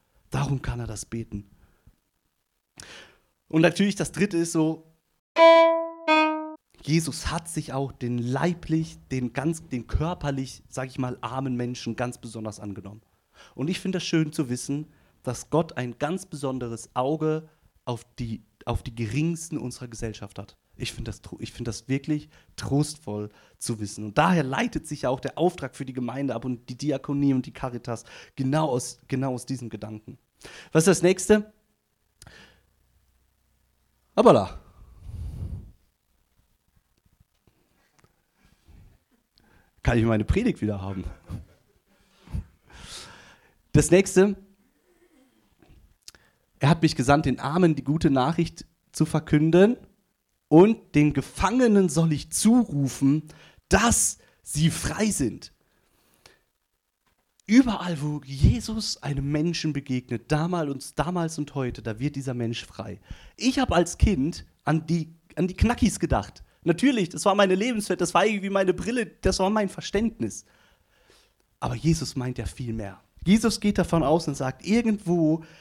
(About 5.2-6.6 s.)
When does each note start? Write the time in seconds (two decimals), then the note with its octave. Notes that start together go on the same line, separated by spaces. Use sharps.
5.36 E4
6.08 D#4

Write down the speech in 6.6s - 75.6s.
Jesus hat sich auch den leiblich, den ganz, den körperlich, sag ich mal, armen Menschen ganz besonders angenommen. Und ich finde es schön zu wissen, dass Gott ein ganz besonderes Auge auf die, auf die geringsten unserer Gesellschaft hat. Ich finde das, find das wirklich trostvoll zu wissen. Und daher leitet sich ja auch der Auftrag für die Gemeinde ab und die Diakonie und die Caritas genau aus, genau aus diesem Gedanken. Was ist das nächste? Aber da. Kann ich meine Predigt wieder haben? Das nächste, er hat mich gesandt, den Armen die gute Nachricht zu verkünden und den Gefangenen soll ich zurufen, dass sie frei sind. Überall, wo Jesus einem Menschen begegnet, damals, und heute, da wird dieser Mensch frei. Ich habe als Kind an die, an die Knackis gedacht. Natürlich, das war meine Lebenswelt, das war irgendwie meine Brille, das war mein Verständnis. Aber Jesus meint ja viel mehr. Jesus geht davon aus und sagt, irgendwo